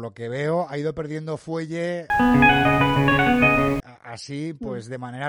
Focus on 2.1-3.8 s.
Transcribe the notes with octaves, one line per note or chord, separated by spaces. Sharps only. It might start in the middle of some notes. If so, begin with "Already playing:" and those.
Already playing: G#5
B3
C#3
G#5
C#3 F#5
C#3 D#5
C#3 B4
C#3
C#3 C#5
F#5
B3
C#3 D#5
C#3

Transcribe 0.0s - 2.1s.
lo que veo, ha ido perdiendo fuelle